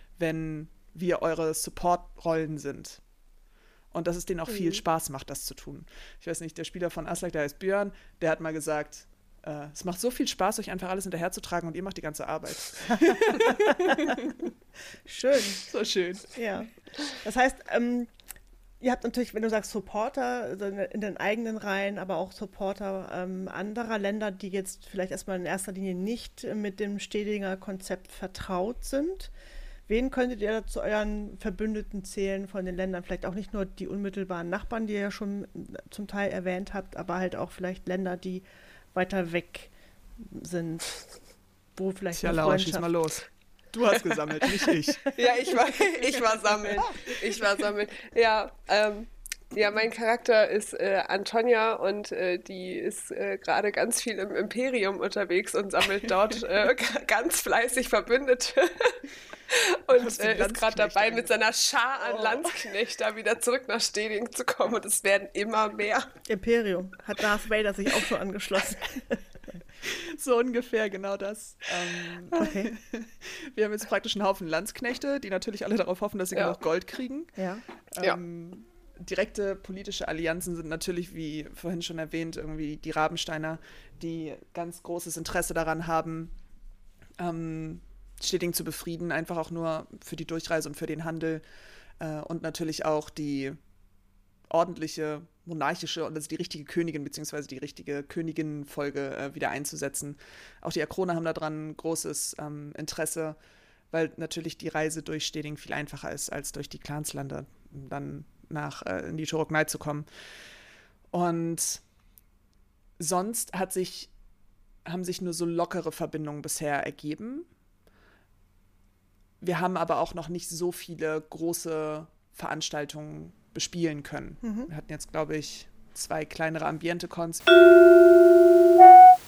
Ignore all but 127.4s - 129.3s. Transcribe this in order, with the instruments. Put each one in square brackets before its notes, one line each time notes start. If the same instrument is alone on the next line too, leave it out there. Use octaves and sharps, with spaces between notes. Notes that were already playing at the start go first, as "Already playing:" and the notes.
[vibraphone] F4 F#4 E5
[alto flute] F#5